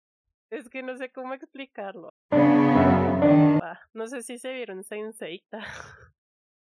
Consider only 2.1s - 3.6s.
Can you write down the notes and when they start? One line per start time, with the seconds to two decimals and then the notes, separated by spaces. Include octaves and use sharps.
2.32 C#3 B3 D4
2.75 F#2 E5
3.22 D#3 D4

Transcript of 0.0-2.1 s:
es que no sé cómo explicarlo.